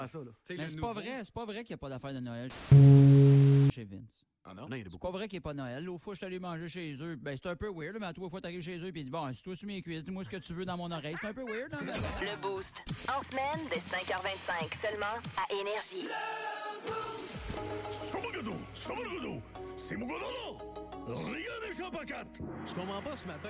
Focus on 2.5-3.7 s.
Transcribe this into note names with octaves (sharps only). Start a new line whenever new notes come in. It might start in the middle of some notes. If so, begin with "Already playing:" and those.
C#3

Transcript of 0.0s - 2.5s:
pas à ça. Là. Mais c'est pas nouveau- vrai, c'est pas vrai qu'il n'y a pas d'affaire de Noël